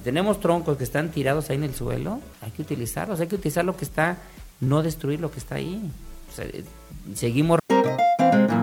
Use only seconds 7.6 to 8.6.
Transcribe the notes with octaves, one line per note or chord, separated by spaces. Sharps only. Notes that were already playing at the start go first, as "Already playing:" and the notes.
G3 C4 A#4 A#5
C3 D5 D#5
F5
E3 C4 F5
C3 G#3 C4
F#2 A#2 E3